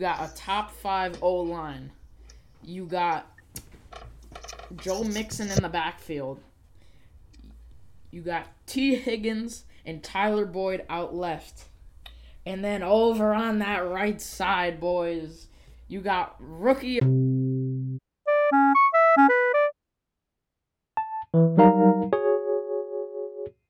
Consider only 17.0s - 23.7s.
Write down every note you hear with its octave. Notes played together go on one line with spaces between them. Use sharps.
C3
D5
C#4
C#6
E5
C#4
B4
D5
A5
E3
F#3 G3 D#4 A#4 F5 A#5
F#4 G#4 C#5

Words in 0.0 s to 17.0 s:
got a top five O line. You got Joe Mixon in the backfield. You got Tee Higgins and Tyler Boyd out left. And then over on that right side, boys, you got Rookie